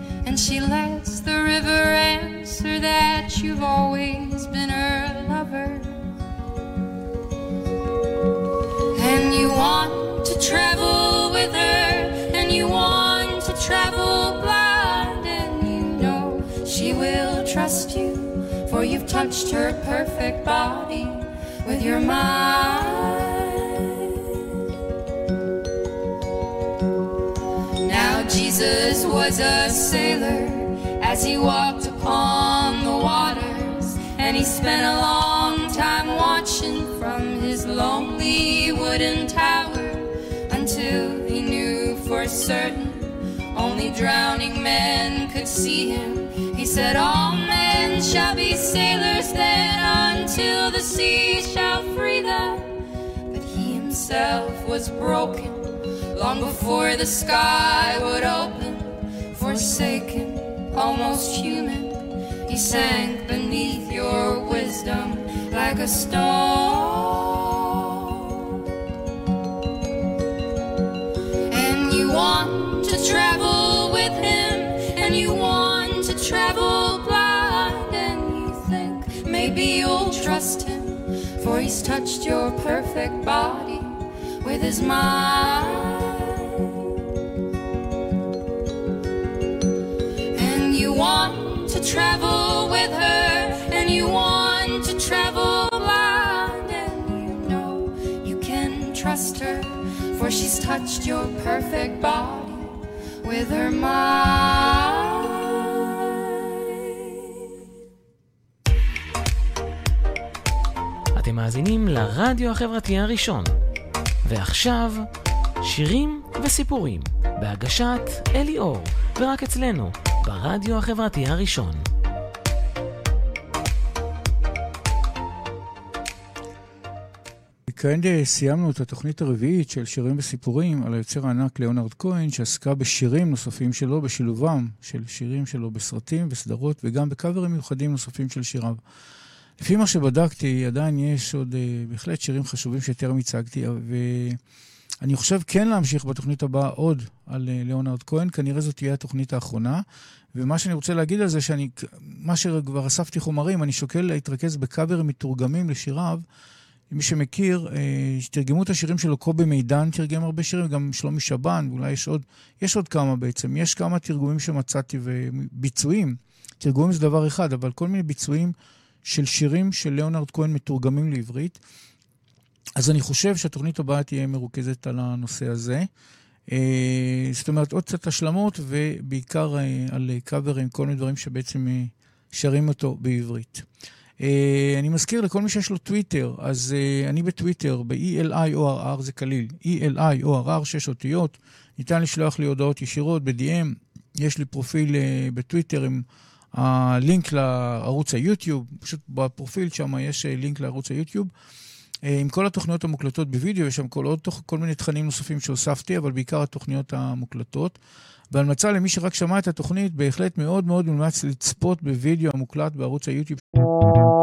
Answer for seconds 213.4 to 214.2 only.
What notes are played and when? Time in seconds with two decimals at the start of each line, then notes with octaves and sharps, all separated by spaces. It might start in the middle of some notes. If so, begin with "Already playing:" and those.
213.55 B2 E3
213.81 G#2
213.95 A#2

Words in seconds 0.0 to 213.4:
and she lets the river answer that you've always been her lover. And you want to travel with her, and you want to travel blind, and you know she will trust you, for you've touched her perfect body with your mind. Jesus was a sailor as he walked upon the waters, and he spent a long time watching from his lonely wooden tower until he knew for certain only drowning men could see him. He said, All men shall be sailors then until the sea shall free them. But he himself was broken long before the sky would open. Forsaken, almost human, he sank beneath your wisdom like a stone. And you want to travel with him, and you want to travel blind, and you think maybe you'll trust him, for he's touched your perfect body with his mind. And you want to travel with her, and you want to travel blind, and you know you can trust her, for she's touched your perfect body with her mind. מאזינים לרדיו החברתי הראשון. ועכשיו, שירים וסיפורים, בהגשת אלי אור, ורק אצלנו, ברדיו החברתי הראשון. כעת אה, סיימנו את התוכנית הרביעית של שירים וסיפורים על היוצר הענק ליאונרד כהן, שעסקה בשירים נוספים שלו, בשילובם של שירים שלו בסרטים וסדרות, וגם בקאברים מיוחדים נוספים של שיריו. לפי מה שבדקתי, עדיין יש עוד uh, בהחלט שירים חשובים שטרם הצגתי, ואני חושב כן להמשיך בתוכנית הבאה עוד על uh, ליאונרד כהן, כנראה זאת תהיה התוכנית האחרונה. ומה שאני רוצה להגיד על זה, שאני, מה שכבר אספתי חומרים, אני שוקל להתרכז בקאברים מתורגמים לשיריו. מי שמכיר, אה, תרגמו את השירים שלו, קובי מידן תרגם הרבה שירים, גם שלומי שבן, ואולי יש עוד, יש עוד כמה בעצם. יש כמה תרגומים שמצאתי וביצועים. תרגומים זה דבר אחד, אבל כל מיני ביצועים של שירים של ליאונרד כהן מתורגמים לעברית. אז אני חושב שהתוכנית הבאה תהיה מרוכזת על הנושא הזה. אה, זאת אומרת, עוד קצת השלמות, ובעיקר אה, על קאברים, כל מיני דברים שבעצם אה, שרים אותו בעברית. אני מזכיר לכל מי שיש לו טוויטר, אז אני בטוויטר, ב-ELIORR זה קליל, ELIORR, שש אותיות, ניתן לשלוח לי הודעות ישירות ב-DM, יש לי פרופיל בטוויטר עם הלינק לערוץ היוטיוב, פשוט בפרופיל שם יש uh, לינק לערוץ היוטיוב. Uh, עם כל התוכניות המוקלטות בווידאו, יש שם כל, עוד, כל מיני תכנים נוספים שהוספתי, אבל בעיקר התוכניות המוקלטות. בהמלצה למי שרק שמע את התוכנית, בהחלט מאוד מאוד מומלץ לצפות בווידאו המוקלט בערוץ היוטיוב